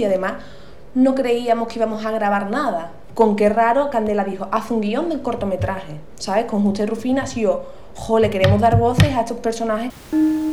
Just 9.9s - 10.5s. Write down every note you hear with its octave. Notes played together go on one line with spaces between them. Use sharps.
D#4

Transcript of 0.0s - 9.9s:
además no creíamos que íbamos a grabar nada. Con qué raro, Candela dijo, haz un guion del cortometraje, ¿sabes? Con Justo y Rufina, si yo jo, le queremos dar voces a estos personajes